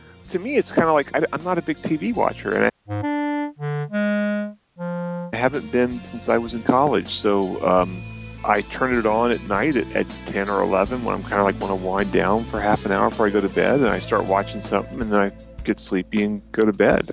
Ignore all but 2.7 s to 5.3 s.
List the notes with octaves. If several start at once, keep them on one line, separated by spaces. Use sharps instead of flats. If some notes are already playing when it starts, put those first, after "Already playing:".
G#2
D4
D3
G#3
F3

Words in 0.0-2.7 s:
To me, it's kind of like I, am not a big TV watcher, and I